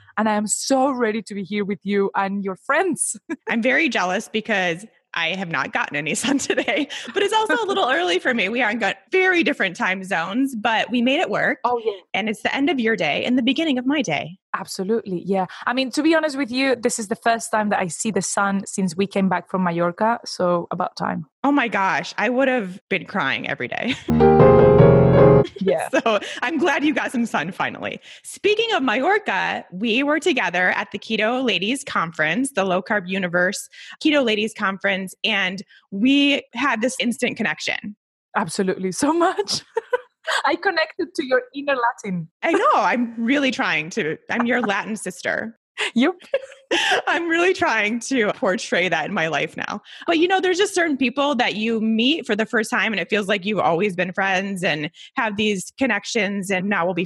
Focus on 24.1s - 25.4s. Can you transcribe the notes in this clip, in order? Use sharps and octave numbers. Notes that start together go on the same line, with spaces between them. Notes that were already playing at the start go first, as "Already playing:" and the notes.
Already playing: D#2
G4 A#4
F1 G#4 C5
G#4 C5
F1 A#4 C#5
C#5
D#3 G#4 C5